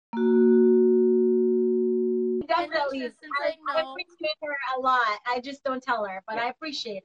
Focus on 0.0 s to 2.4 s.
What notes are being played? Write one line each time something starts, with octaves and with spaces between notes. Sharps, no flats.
A#3 F#4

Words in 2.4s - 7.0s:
definitely, just I, I I appreciate her a lot. I just don't tell her, but Yeah. I appreciate